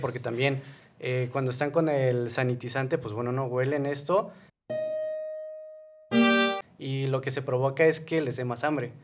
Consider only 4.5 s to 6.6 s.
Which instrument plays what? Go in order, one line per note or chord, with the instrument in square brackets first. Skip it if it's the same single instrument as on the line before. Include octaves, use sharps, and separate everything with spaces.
[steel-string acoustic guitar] D#5
[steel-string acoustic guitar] G3 A#3 [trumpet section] G4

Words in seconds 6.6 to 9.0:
y lo que se provoca es que les dé más hambre.